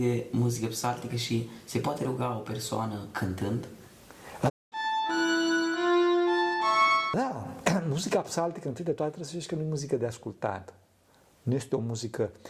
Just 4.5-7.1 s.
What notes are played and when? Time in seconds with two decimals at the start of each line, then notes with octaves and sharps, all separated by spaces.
4.74 A5
5.06 E4 F#6
5.76 F4
6.28 A5
6.62 E5 C#6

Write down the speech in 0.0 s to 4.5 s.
de muzică psaltică și se poate ruga o persoană cântând? A,